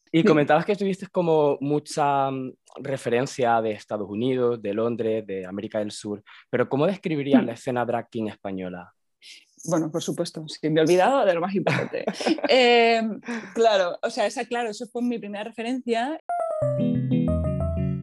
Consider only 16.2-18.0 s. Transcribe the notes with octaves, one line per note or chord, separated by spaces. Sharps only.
F5
E5
D#5
C3 D5
E3 G#3 B3
C3
E3 G#3 B3
E2 D#5
C#3 F#3 D#5
E2 E5
C#3 F#3